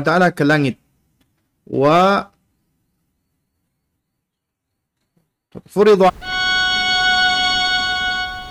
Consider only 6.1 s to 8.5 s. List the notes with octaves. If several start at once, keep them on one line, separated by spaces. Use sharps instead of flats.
F#5 C#6